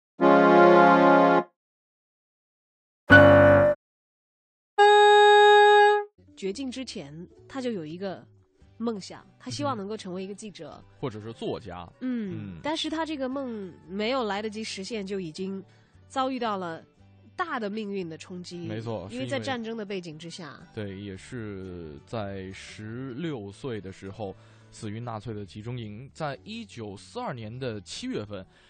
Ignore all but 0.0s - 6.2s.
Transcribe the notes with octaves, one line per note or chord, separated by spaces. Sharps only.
F3 G#3 C#4 F4
G1 C#4 D5 F#6
G#4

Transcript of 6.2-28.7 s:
绝境之前，他就有一个梦想，他希望嗯能够成为一个记者。或者是作家，嗯，嗯但是他这个梦没有来得及实现，就已经遭遇到了大的命运的冲击。没错因为在战争的背景之下，对，也是在十六岁的时候死于纳粹的集中营。在一九四二年的七月份，